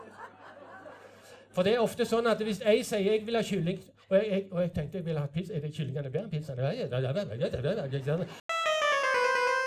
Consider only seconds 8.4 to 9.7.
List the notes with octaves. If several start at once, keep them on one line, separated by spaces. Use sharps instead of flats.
E5
D#5
D5
C#5
C5
B4
C5
B4
C5